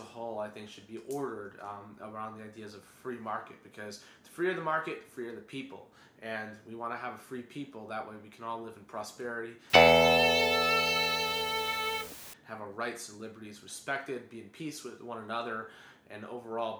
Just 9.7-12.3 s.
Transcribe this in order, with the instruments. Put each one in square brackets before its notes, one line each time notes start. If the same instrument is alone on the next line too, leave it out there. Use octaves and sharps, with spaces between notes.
[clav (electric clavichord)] E2 F#5 [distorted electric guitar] A4